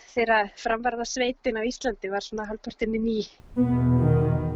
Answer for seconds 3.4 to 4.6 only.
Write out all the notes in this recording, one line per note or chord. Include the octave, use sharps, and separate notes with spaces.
E2 B2 B3
D#3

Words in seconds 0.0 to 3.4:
þegar framvarða sveitin á Íslandi var svona halvpartinni ný